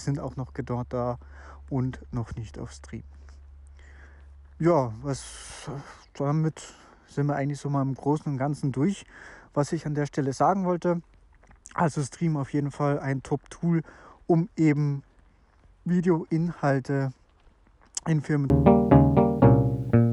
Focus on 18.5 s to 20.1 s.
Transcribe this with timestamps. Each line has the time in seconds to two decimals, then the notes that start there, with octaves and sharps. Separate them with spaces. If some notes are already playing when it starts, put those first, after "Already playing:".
Already playing: D#2 C#3
18.66 G3 A#3
18.91 D#2 C#3 G#3
19.17 G3 A#3
19.42 C2 A#2 A#3 C#4
19.93 A#2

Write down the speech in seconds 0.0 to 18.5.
sind auch noch dort da und noch nicht auf Stream. Ja, was damit sind wir eigentlich so mal im Großen und Ganzen durch, was ich an der Stelle sagen wollte. Also Stream auf jeden Fall ein Top-Tool, um eben Videoinhalte in Firmen